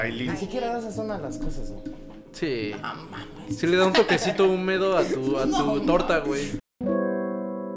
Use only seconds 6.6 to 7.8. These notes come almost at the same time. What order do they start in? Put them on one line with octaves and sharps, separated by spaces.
B3 G3 C#5 E4 C5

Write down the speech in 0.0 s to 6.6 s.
Aileen. Ni siquiera da sazón a las cosas, güey. Sí. Sí le da un toquecito húmedo a tu, a tu No, torta, güey.